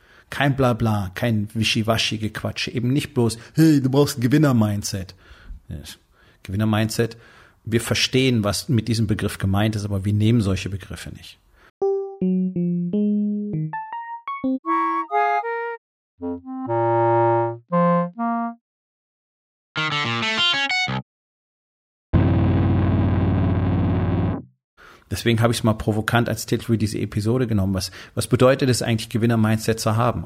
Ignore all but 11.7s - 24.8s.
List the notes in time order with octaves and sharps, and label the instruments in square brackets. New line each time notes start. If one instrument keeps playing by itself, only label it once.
[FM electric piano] G4
F#3
F3
G#3
D#3
A5
A#5
C#6
C4
[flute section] E4 A#5 C#6
G#4 F5 G#5 D#6
A#4
[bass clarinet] F2
C4
A#2
F3
A#3
[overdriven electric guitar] D#3
D3
A#2
A3
F4
C#4
F#5
C2
[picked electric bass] A1 F#2 C3 E3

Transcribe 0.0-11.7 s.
Kein Blabla, kein Wischiwaschi-Gequatsche. Eben nicht bloß, hey, du brauchst ein Gewinner-Mindset. Gewinner-Mindset, wir verstehen, was mit diesem Begriff gemeint ist, aber wir nehmen solche Begriffe nicht.